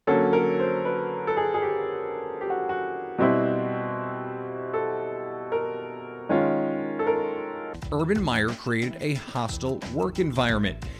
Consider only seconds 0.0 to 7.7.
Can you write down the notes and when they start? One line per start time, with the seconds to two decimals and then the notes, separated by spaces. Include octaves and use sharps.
0.07 D3 F#3 A#3 C#4 A4
0.33 A#4
0.59 C5
0.85 B4
1.27 A4
1.37 G#4
1.54 G#4
1.62 G4
2.41 G4
2.50 F#4
2.69 F#4
3.18 B2 G3 C4 E4
4.74 A4
5.52 A#4
6.29 D#3 G#3 C#4 F4
6.99 A4
7.07 A#4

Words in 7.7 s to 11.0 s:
Urban Meyer created a hostile work environment,